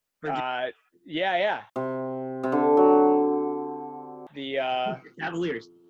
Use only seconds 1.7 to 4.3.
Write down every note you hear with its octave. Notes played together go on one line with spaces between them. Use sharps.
C3
C3
D3
F#3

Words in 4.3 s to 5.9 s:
The uh, Cavaliers.